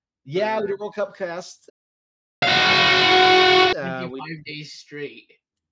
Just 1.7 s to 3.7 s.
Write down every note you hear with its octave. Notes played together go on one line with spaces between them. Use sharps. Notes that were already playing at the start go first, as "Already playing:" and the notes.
F#4 F5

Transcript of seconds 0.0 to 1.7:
Yeah, we did World Cup cast.